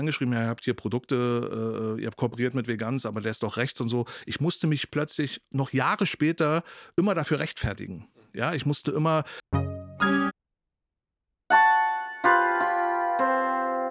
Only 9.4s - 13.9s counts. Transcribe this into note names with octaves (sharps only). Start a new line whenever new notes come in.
F#2 C#3 D#5
G3 C#4 G4 D#6 F6 G#6
F#5 A5 C#6
F4 G4 B4
F4
C4